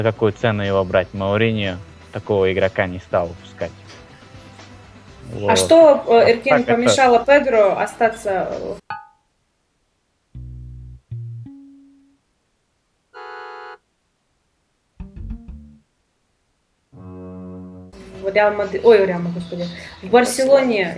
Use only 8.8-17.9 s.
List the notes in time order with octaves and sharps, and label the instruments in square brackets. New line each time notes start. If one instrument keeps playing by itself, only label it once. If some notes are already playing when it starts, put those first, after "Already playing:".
[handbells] G#5 A5 D#6 F#6 G#6
[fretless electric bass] B1
A#2
C#4
[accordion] F#4 G#4 A4 B4 F6 F#6
[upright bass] G3
F#1 D2
A#3
D2
[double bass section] F#2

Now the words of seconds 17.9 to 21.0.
в Реал Мадриде, ой, в Реал Мадриде, господи, в Барселоне